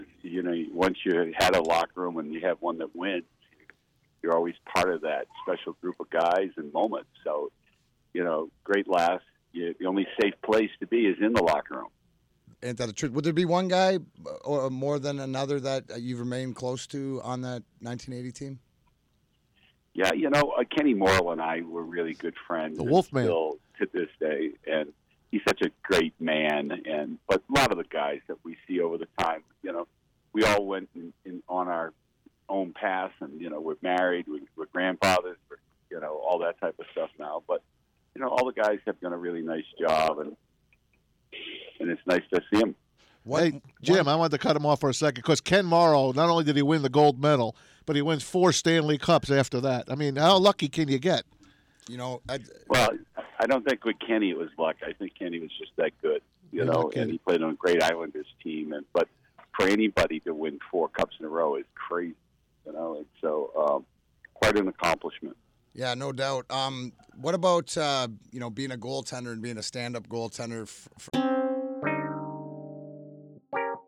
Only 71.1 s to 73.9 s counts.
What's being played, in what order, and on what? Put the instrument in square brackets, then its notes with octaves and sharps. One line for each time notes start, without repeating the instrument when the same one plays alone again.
[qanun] C4 C#4
[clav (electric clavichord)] D3 G3 D#4
C#4 G4 A#4